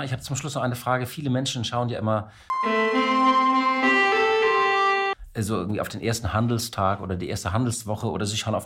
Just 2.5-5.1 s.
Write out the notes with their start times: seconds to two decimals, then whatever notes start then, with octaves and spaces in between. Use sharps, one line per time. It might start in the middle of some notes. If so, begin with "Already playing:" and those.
Already playing: C6
2.63 A3
2.93 C4
3.22 C4
3.53 C4
3.83 G4
4.12 A4
4.42 G4 C6
4.71 D6